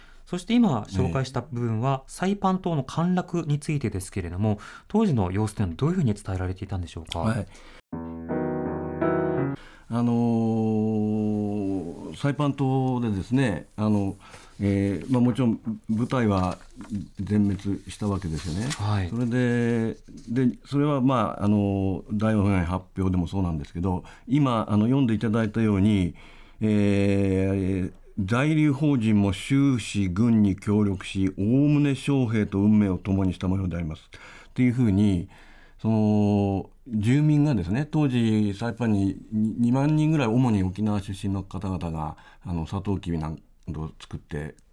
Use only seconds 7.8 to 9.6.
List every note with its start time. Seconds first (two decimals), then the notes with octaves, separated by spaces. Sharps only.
7.92 E2
8.29 D#3 F#3 B3 E4
8.65 E2
9.01 D#3 F#3 B3 E4
9.37 C#3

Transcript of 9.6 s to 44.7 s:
あのーサイパン島でですね、あのえーまあ、もちろん部隊は全滅したわけですよね。はい。それででそれは、まあ、あの大本営発表でもそうなんですけど今あの読んでいただいたように、えー在留邦人も終始軍に協力しおおむね将兵と運命を共にした模様であります。っていうふうに その住民がですね当時サイパンに2万人ぐらい主に沖縄出身の方々があのサトウキビな どを作って